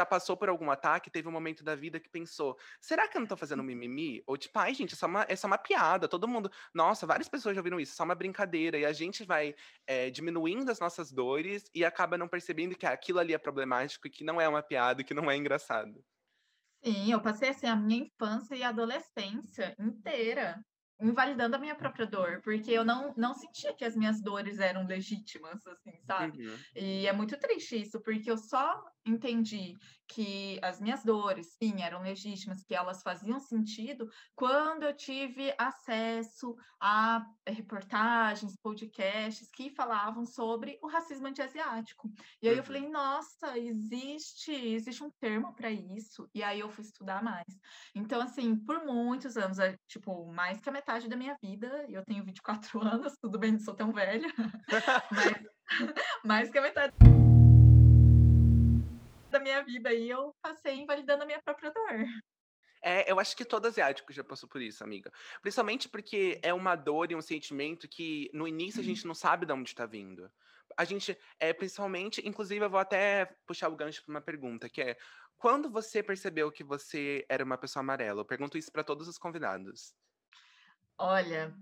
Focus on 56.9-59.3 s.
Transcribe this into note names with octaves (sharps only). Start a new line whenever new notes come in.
D#2 A#2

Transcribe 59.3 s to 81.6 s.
da minha vida aí eu passei invalidando a minha própria dor. É, eu acho que todo asiático já passou por isso, amiga. Principalmente porque é uma dor e um sentimento que no início a gente não sabe de onde está vindo. A gente, é, principalmente, inclusive eu vou até puxar o gancho para uma pergunta, que é quando você percebeu que você era uma pessoa amarela? Eu pergunto isso para todos os convidados. Olha,